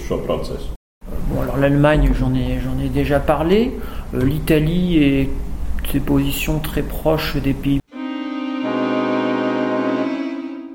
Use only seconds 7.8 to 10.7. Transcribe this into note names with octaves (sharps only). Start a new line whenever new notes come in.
C4 D4 D#4
B2 G#3
C#4 E4